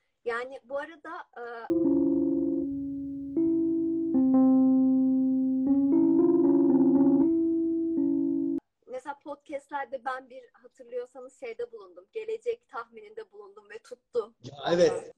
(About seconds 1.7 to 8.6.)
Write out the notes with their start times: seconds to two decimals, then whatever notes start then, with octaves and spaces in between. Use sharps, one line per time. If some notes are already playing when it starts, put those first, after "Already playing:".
Already playing: E4 F4 C5
1.85 C#4
3.37 E4
4.14 C4
4.34 C4
5.67 C#4
5.92 E4
6.19 F4
6.44 C#4
6.70 C4
6.95 C#4
7.21 E4
7.97 C#4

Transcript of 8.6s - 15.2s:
mesela podcastlerde ben bir hatırlıyorsanız şeyde bulundum. Gelecek tahmininde bulundum ve tuttu. Ya evet.